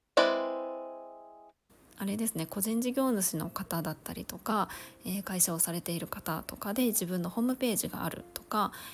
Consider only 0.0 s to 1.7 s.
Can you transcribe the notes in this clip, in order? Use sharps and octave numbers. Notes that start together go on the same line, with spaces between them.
G#3 C4 E4 B4 D5